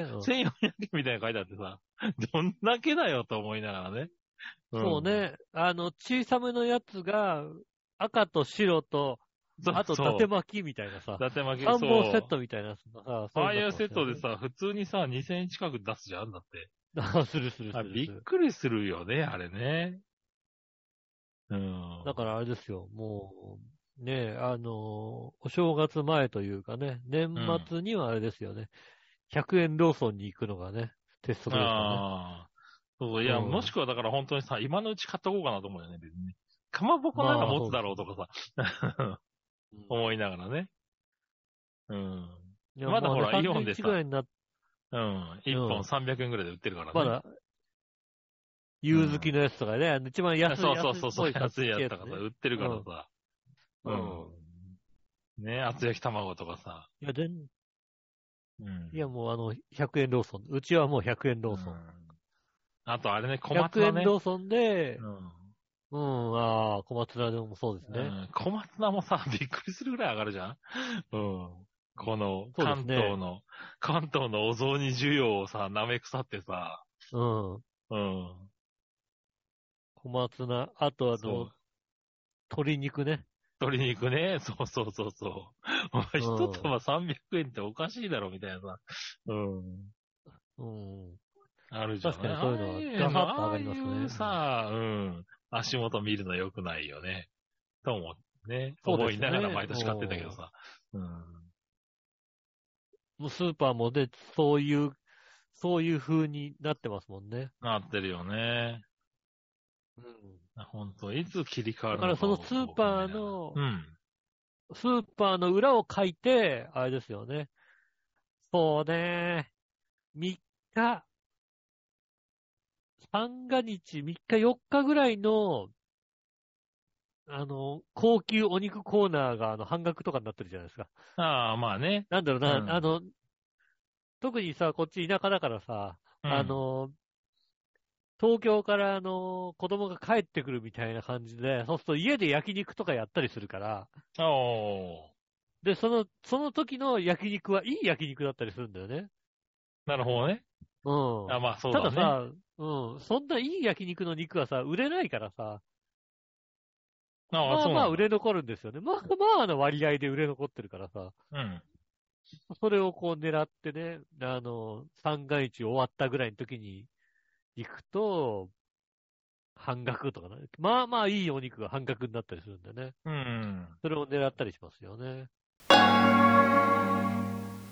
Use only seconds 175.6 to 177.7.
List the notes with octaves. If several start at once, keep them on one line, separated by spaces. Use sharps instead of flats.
G#2 G3 A#3 C#4 C#5 F#5 G#5